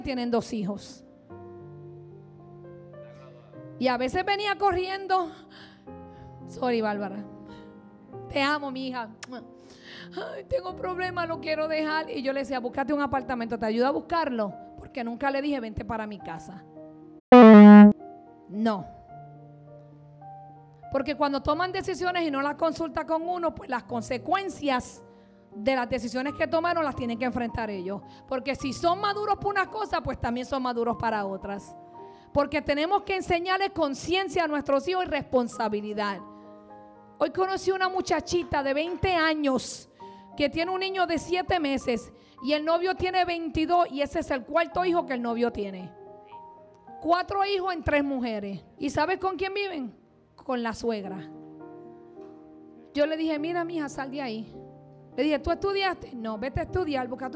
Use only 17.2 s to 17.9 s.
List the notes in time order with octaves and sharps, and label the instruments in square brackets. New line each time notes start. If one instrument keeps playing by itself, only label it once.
[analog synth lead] B3
A3
G#3